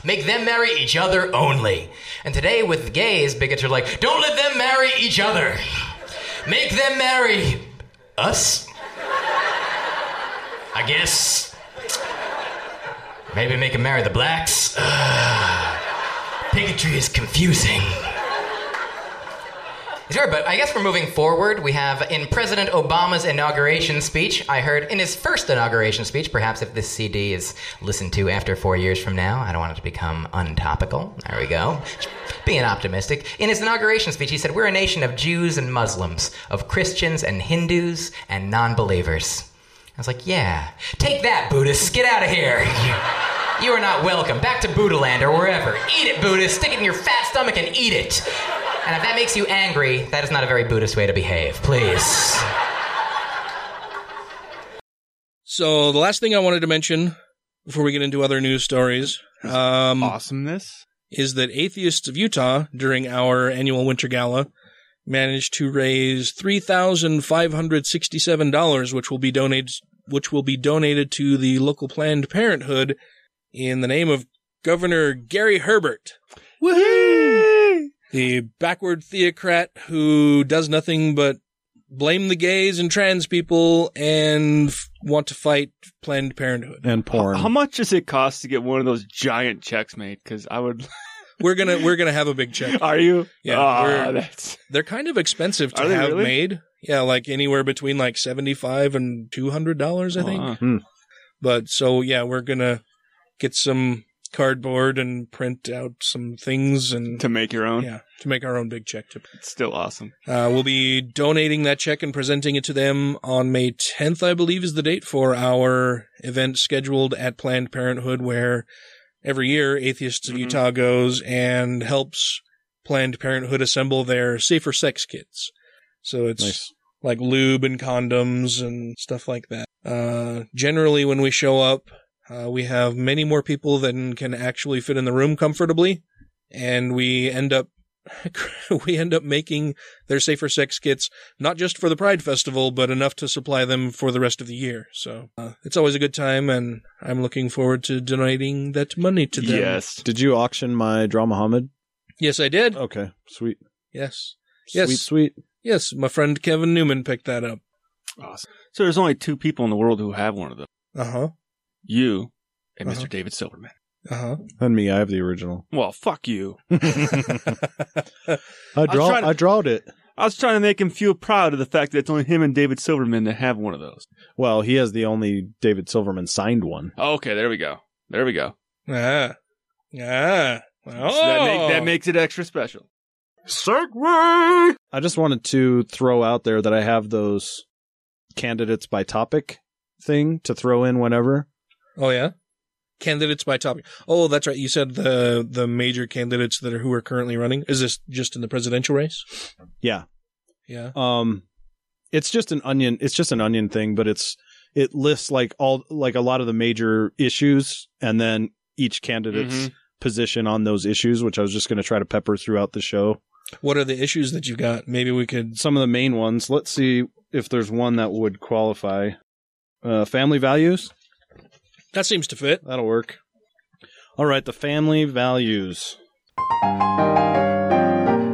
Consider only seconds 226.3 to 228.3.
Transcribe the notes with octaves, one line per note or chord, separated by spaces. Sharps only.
C6
A#5
G2 F5 G#5
G#5 C6
D#3 G3 D#5 G5
F5 G#5
G2 C#5 F5
F3 C4 D#5 G5
A#2 G4 A#4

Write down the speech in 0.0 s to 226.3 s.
Make them marry each other only. And today with gays, bigots are like, don't let them marry each other. Make them marry us. I guess. maybe make him marry the blacks. Ugh. Bigotry is confusing. Sure, but I guess we're moving forward. We have in President Obama's inauguration speech, I heard in his first inauguration speech, perhaps if this CD is listened to after four years from now, I don't want it to become untopical. There we go. Being optimistic. In his inauguration speech, he said, We're a nation of Jews and Muslims, of Christians and Hindus and non believers. I was like, Yeah. Take that, Buddhists. Get out of here. You, are not welcome. Back to Buddha land or wherever. Eat it, Buddhist. Stick it in your fat stomach and eat it. And if that makes you angry, that is not a very Buddhist way to behave. Please. So the last thing I wanted to mention before we get into other news stories, um, Awesomeness. is that Atheists of Utah during our annual winter gala managed to raise three thousand five hundred sixty-seven dollars, which will be donated, which will be donated to the local Planned Parenthood in the name of Governor Gary Herbert. The backward theocrat who does nothing but blame the gays and trans people and f- want to fight Planned Parenthood. And porn. How much does it cost to get one of those giant checks made? Because I would. We're gonna we're gonna have a big check. Are you? Yeah, Ah, that's They're kind of expensive to Are have really? made. Yeah, like anywhere between like seventy five and two hundred dollars, I think. Wow. Hmm. But so yeah, we're gonna get some cardboard and print out some things and to make your own. yeah to make our own big check. To It's still awesome. uh, we'll be donating that check and presenting it to them on May tenth, I believe, is the date for our event scheduled at Planned Parenthood, where every year Atheists of Mhm. Utah goes and helps Planned Parenthood assemble their safer sex kits. So it's Nice. like lube and condoms and stuff like that. Uh, generally, when we show up, uh, we have many more people than can actually fit in the room comfortably, and we end up we end up making their safer sex kits not just for the Pride Festival, but enough to supply them for the rest of the year. So uh, it's always a good time, and I'm looking forward to donating that money to them. Yes. Did you auction my Draw Muhammad? yes, I did. Okay, sweet. Yes, Sweet, Yes. sweet. yes, my friend Kevin Newman picked that up. Awesome. So there's only two people in the world who have one of them. Uh huh. You and Uh-huh. Mr. David Silverman. Uh huh. And me, I have the original. Well, fuck you. I draw. trying to- I drawed it. I was trying to make him feel proud of the fact that it's only him and David Silverman that have one of those. Well, he has the only David Silverman signed one. Okay, there we go. There we go. Yeah. Ah. Oh. So that, make, that makes it extra special. Segue. I just wanted to throw out there that I have those candidates by topic thing to throw in whenever. Oh yeah. Candidates by topic. Oh, that's right. You said the the major candidates that are who are currently running. Is this just in the presidential race? Yeah. Yeah. Um, it's just an onion. It's just an onion thing, but it's it lists like all like a lot of the major issues, and then each candidate's Mhm. position on those issues, which I was just going to try to pepper throughout the show. What are the issues that you've got? Maybe we could. Some of the main ones. Let's see if there's one that would qualify. Uh, family values. That seems to fit. That'll work. All right, the family values.